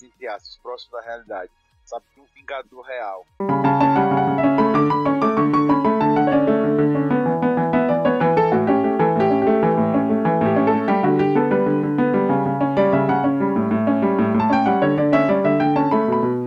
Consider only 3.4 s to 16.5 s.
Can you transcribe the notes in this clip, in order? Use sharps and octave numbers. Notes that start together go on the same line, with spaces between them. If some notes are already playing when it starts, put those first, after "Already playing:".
Already playing: G3
C#3 B5
C#3 A5
C#4 A5
G3 F#5
C#3
F#5
C#3
E5
C#4
A3 B5
D3 D6
D3 B5
C#4 C#6
A3 D6
D3 C#6
D3 C#6
C#4 B5
A3 B5
D3 A5
D3 F#5
C#5
C#4 D5
A3
D3
D3
C#4
B3
E3
B3
E3
B3 E5
E3 D5
B3 C#5
E3 B4
E3 A4
A2 F#4
C#4 G4
A3 G4
E3 A4
A2 G4
C#4
A3 G4
E3
A2
C#4
A3
E3
A2 G4
C#4
A4
A3
G3 G4
D3 F#4
D3 G4
B3 A4
G3 B4
D3
D3
B3
G3
C#3
C#3
C#4
G3 D5
C#3 E5
C#3 F#5
C#4
G3
A2
A2
C#4
G3
A2
A2
A5
C#4 G5
G3 F#5
D3 C#5
D3 D5
C#4 E5
G3 D5
D3 E5
D3 G5
C#4 A5
A3 B5
B2 B5
B2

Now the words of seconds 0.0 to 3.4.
entre aspas, próximo da realidade. Sabe? Um vingador real.